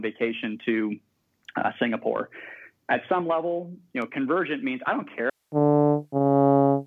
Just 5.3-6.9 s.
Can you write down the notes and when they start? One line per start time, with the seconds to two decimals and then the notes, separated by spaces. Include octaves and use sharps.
5.54 D3
6.13 C#3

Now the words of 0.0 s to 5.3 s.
vacation to uh, Singapore. At some level, you know, convergent means I don't care